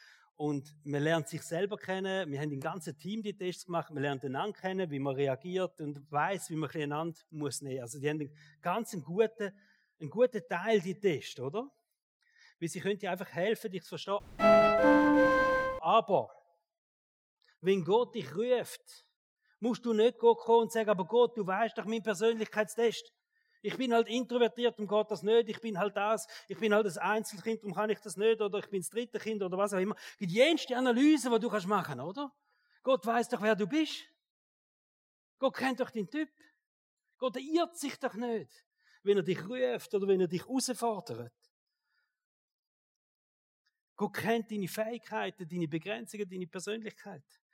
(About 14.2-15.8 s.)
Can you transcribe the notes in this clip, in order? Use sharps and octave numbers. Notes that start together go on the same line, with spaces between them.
G#3 E5
D4 C5
C5